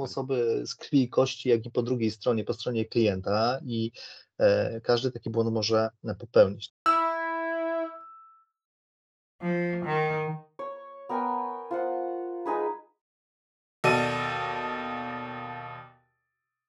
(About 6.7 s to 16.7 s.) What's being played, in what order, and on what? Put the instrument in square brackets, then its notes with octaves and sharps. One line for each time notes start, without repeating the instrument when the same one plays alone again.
[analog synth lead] E4 [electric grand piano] E6
[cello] F3
D#3
[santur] C#5
B3 A#4 G5 G#5
F4 C5 F#5
G#3 D#4 G#4 B4
[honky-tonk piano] D#2 B2 A4 D5 D#5 D#7